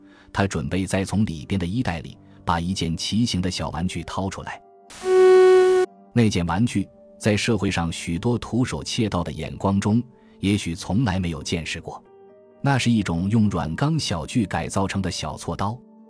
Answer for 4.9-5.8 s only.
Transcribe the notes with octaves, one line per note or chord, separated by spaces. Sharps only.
F#4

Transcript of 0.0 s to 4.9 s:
他准备再从里边的衣袋里把一件奇形的小玩具掏出来。